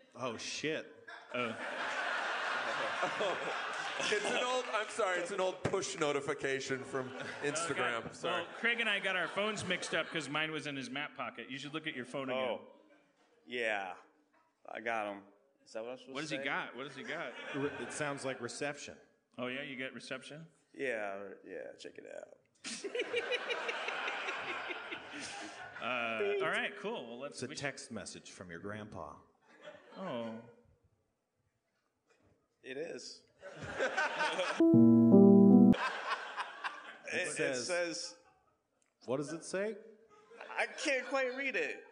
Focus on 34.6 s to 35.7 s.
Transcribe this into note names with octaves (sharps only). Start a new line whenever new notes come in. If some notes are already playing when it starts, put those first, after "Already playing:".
Already playing: E4
A#2
G3
B3